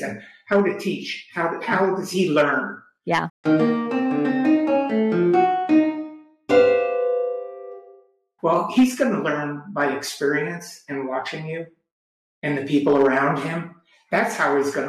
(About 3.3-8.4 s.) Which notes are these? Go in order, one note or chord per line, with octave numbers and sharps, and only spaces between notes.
D#3
A#3
C4
D3
C4
D#4
C#4
A3
F3
F#4
D#4
G4 B4 C5 E5 F5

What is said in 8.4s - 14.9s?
Well, he's going to learn by experience and watching you and the people around him. That's how he's going